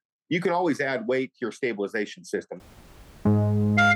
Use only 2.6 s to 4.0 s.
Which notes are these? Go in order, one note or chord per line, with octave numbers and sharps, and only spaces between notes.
G#2 G#3
F5